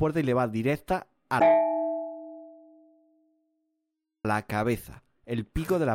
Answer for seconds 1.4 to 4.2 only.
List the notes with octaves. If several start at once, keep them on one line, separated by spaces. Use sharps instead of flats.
D#4 E5 G#5